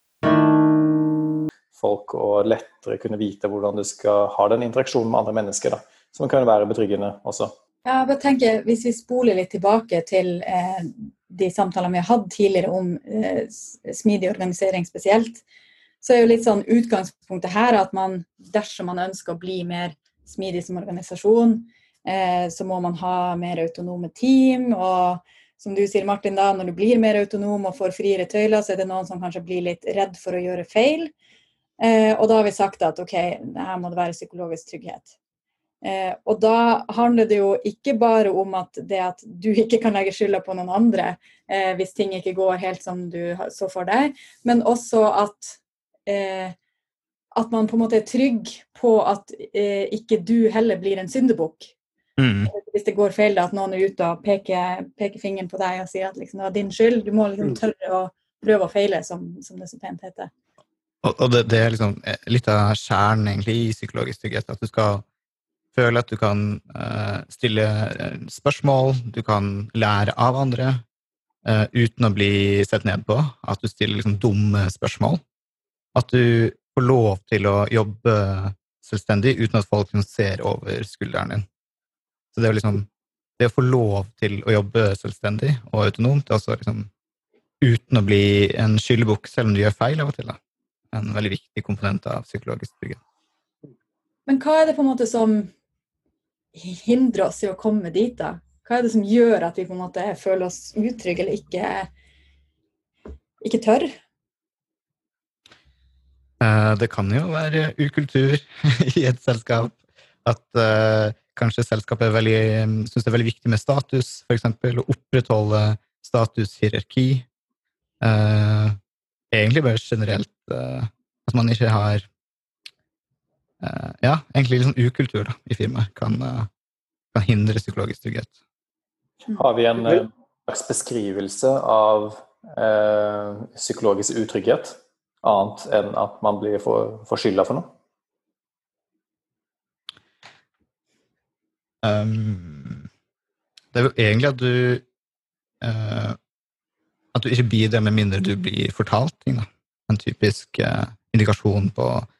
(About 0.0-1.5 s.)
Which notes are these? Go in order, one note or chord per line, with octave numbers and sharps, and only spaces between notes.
D#3 A3 D4 E4